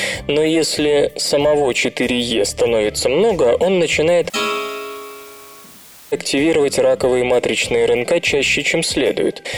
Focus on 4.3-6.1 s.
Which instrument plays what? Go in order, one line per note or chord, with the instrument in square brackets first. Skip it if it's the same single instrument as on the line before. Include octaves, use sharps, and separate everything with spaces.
[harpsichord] C#4 E4 G#4 D#5 E5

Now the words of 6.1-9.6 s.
активировать раковые матричные РНК чаще, чем следует.